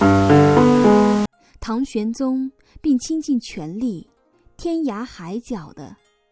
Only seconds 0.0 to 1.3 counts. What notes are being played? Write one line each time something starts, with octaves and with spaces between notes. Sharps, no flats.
G2
D3
B3
G#3